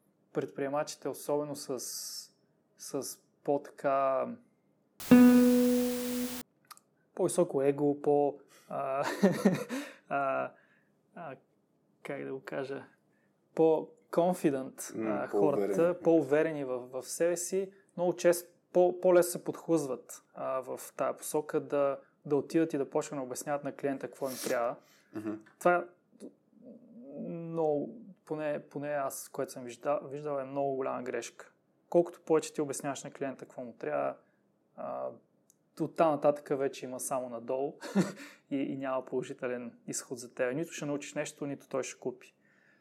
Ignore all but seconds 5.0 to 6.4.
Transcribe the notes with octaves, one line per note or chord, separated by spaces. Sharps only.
B3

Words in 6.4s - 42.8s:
по-високо его, по а, а, а, как да го кажа, по-confident А, по-уверени. хората, по-уверени в, в себе си, много често по, по-лесно се подхлъзват а, в тази посока да, да отидат и да почнат да обясняват на клиента какво им трябва. Мгм. Това е много, поне, поне аз, което съм виждал, виждал, е много голяма грешка. Колкото повече ти обясняваш на клиента какво му трябва, а, от там нататък вече има само надолу и, и няма положителен изход за теб. Нито ще научиш нещо, нито той ще купи.